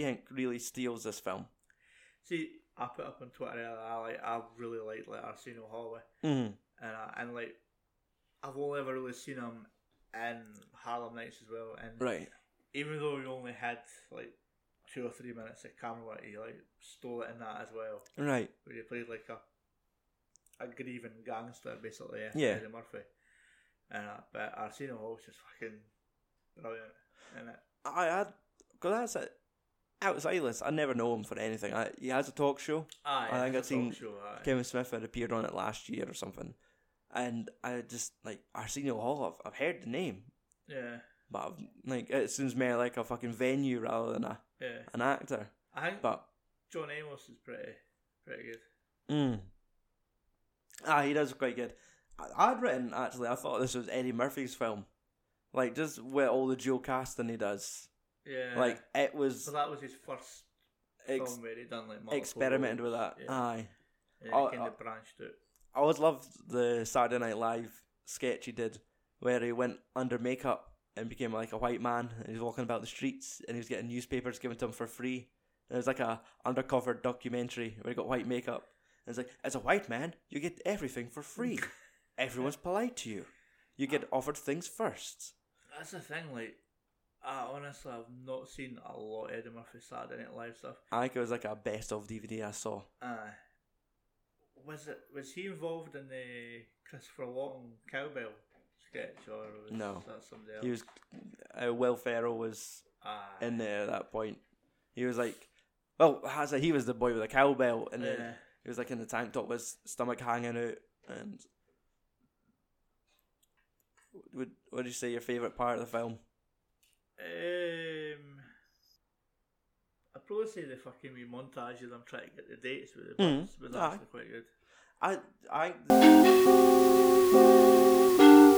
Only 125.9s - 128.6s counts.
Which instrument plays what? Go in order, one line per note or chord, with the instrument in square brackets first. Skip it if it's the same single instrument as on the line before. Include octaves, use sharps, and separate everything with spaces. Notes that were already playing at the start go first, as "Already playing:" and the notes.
Already playing: [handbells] A3 C4 G4 C5 F#5
[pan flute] D#4
F#4
[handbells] A3 C4 G4 C5 F#5
A3 C4 G4 C5 F#5
[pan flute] D4 [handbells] G4 A#4 F#5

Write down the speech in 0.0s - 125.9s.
do you think really steals this film? See, I put up on Twitter I like I really like like Arsenio Hall, Mm. And I, and like I've only ever really seen him in Harlem Nights as well, and Right. even though he only had like two or three minutes of camera work, he like stole it in that as well, Right. where he played like a a grieving gangster basically, yeah, Yeah. Eddie Murphy, and uh, but Arsenio Hall's just fucking brilliant in it. I had because that's it. Outside this, I never know him for anything. I, he has a talk show. Aye, I think I've seen show, aye. Kevin Smith had appeared on it last year or something, and I just like Arsenio Hall. I've, I've heard the name, yeah, but I've, like it seems more like a fucking venue rather than a yeah. an actor. I think But John Amos is pretty pretty good. mm, ah, he does quite good. I, I'd written actually. I thought this was Eddie Murphy's film, like just with all the dual casting he does. Yeah, Like it was so that was his first ex- film where he done like experimented with that. Yeah, Aye. yeah Oh, kind of branched out. I always loved the Saturday Night Live sketch he did where he went under makeup and became like a white man and he was walking about the streets and he was getting newspapers given to him for free. And it was like a undercover documentary where he got white makeup. And it's like, as a white man, you get everything for free. Everyone's polite to you. You get offered things first. That's the thing. Like, I honestly have not seen a lot of Eddie Murphy Saturday Night Live stuff. I think it was like a best of DVD I saw. Uh, was it was he involved in the Christopher Walken cowbell sketch or was No. that somebody else? He was, uh, Will Ferrell was Ah, in there at that point. He was like, well, has he was the boy with the cowbell, and then Yeah. he was like in the tank top with his stomach hanging out. And would what do you say your favorite part of the film? Um, probably say the fucking wee montage of them trying to get the dates with the Mhm. bus was Aye. quite good. I I think